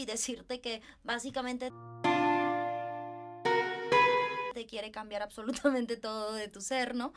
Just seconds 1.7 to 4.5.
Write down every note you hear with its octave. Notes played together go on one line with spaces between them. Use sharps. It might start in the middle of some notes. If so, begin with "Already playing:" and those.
Already playing: A#2
D4 F4
F#4 A#4
G#4 B4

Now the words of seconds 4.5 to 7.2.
te quiere cambiar absolutamente todo de tu ser, ¿no?